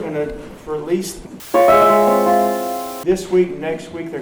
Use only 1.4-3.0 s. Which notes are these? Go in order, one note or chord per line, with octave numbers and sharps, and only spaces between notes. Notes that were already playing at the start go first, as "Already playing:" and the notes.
F4 C#5
G#3 E5
E5
G#3
C4
F4